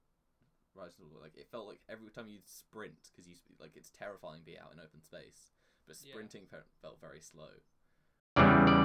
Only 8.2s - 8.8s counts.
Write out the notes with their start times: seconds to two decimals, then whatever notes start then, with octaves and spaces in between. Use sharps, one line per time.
8.36 E2 C#3 E3 G3 D5
8.67 D5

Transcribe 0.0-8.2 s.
Rise of the like it felt like every time you sprint because you like it's terrifying being out in open space, but sprinting fe- felt very slow,